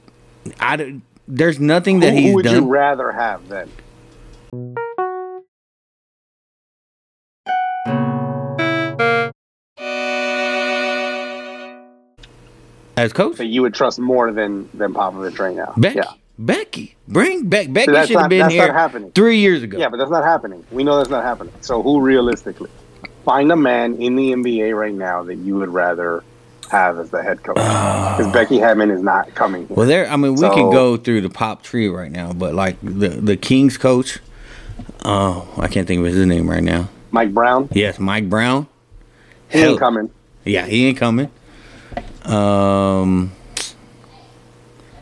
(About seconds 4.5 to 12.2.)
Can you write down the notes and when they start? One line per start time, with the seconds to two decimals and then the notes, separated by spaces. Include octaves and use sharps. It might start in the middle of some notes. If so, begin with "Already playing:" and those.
4.53 B2
4.77 A#4
4.98 F#4
7.46 F#5 G5
7.85 A#2 C#3 B3
8.59 E4
9.00 A#3
9.79 B3 F#4 D5 D#5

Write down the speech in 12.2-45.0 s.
as coach. that you would trust more than than Popovich right now? Becky, Yeah, Becky, bring back Becky. that's Should have been that's here three years ago. yeah, but that's not happening. We know that's not happening. So who realistically find a man in the NBA right now that you would rather have as the head coach? Ah. Because Becky Hammond is not coming. Here. Well, there. I mean, we So- can go through the pop tree right now, but like the the Kings coach. Oh, I can't think of his name right now. Mike Brown, Yes, Mike Brown. he Hell- ain't coming. Yeah, he ain't coming. Um,